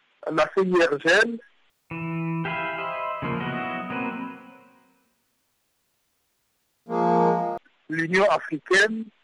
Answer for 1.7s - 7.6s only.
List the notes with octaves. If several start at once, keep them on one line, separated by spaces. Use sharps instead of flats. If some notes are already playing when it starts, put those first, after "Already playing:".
E3
G4 E5 F5 G#5 B5
C5 D#5 E5 B5
C#3 F3 A#3
F#3 B3 E4 F#4 D#5
F#3 A#3 C4 B4
F3 G#3 A#3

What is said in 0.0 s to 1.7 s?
la CIRGL,